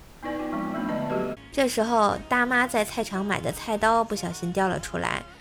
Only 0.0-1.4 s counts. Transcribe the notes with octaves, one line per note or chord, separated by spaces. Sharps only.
B3 D#4 E4 B4 D5 G#5
F4 G5
F3 G#3 C4
G3 A3 B3 D4
D3 D5 D#5 A5
F#3 A3 F#4 G4 A4 B4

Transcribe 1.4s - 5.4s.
这时候，大妈在菜场买的菜刀不小心掉了出来，